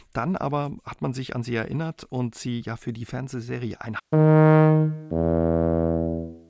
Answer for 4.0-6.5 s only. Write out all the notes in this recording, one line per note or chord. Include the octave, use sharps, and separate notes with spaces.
D#3
E2